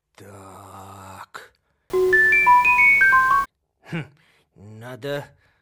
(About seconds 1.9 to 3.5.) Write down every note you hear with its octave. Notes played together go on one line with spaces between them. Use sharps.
F#4
A6
D7
B5
D#7
C#7
G6
C6
C#6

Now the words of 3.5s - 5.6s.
хм, надо